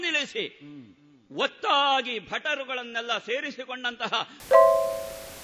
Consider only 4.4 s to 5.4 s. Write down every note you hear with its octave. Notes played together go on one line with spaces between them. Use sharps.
C5 C#5 E5 C6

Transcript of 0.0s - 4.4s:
ನಿಲ್ಲಿಸಿ. ಒತ್ತಾಗಿ ಭಟರುಗಳನ್ನೆಲ್ಲ ಸೇರಿಸಿಕೊಂಡಂತಹ